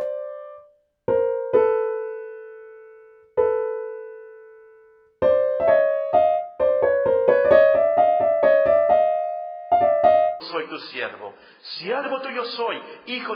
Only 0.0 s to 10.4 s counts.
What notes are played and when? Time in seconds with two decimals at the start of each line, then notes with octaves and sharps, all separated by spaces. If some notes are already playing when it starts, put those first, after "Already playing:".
Already playing: C5 D5
1.08 A#4 C5
1.53 A4 B4
3.37 A4 B4
5.22 C5 D5
5.60 E5
5.68 C#5 D#5
6.13 D#5 F5
6.59 C5 D5
6.82 B4 C#5
7.06 A#4 C5
7.28 B4 C#5
7.44 D5
7.51 C#5 D#5
7.74 D5 E5
7.97 D#5 F5
8.20 D5 E5
8.43 C#5 D#5
8.66 D5 E5
8.89 D#5 F5
9.72 F5
9.81 D5 E5
10.04 D#5 F5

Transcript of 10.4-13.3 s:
soy tu siervo, siervo tuyo soy, hijo